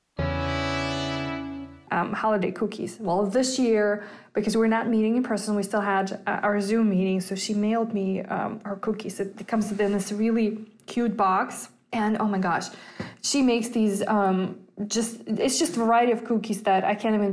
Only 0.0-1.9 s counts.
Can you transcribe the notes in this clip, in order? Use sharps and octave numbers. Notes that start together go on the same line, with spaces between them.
E2 C#3 B3 C#4 D4 E4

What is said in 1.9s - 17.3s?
um, holiday cookies well this year because we're not meeting in person we still had uh, our zoom meeting so she mailed me um, her cookies it, comes in this really cute box and oh my gosh she makes these um, just it's just a variety of cookies that i can't even